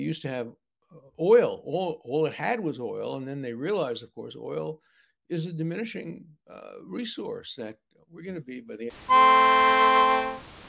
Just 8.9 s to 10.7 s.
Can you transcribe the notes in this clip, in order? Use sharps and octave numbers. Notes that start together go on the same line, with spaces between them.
A3 C4 C6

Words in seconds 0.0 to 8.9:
used to have uh, oil. All, all it had was oil. And then they realized, of course, oil is a diminishing resource that we're going to be by the